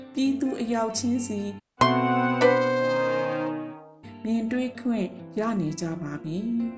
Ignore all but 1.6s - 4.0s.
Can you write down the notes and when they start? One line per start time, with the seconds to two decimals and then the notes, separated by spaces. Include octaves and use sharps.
1.81 B2 A3 B3 C4 F#5 C6
2.41 D4 B4 C5
2.77 D#3 C#4 D#4